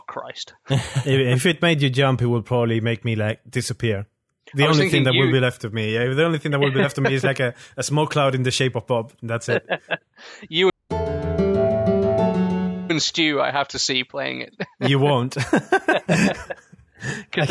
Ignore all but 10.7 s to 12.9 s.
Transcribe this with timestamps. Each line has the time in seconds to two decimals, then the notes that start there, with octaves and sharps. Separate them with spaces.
10.90 E2 A4
11.06 D3
11.22 E2
11.38 G3
11.54 A2
11.70 A2
11.86 G3
12.02 A2
12.18 F#3 A4
12.34 F#3
12.50 F#3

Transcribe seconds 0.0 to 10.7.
Christ. if, if it made you jump, it would probably make me like disappear. The only thing thinking that will be left of me, yeah, the only thing that will be left of me is like a, a smoke cloud in the shape of Bob. and That's it. You